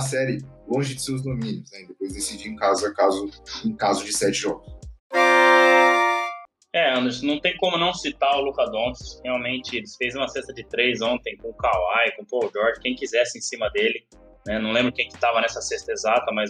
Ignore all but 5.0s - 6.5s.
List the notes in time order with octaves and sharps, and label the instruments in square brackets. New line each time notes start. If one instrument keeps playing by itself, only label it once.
[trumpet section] C4 C5 [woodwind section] F4 D5 A#5 [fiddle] F5 D6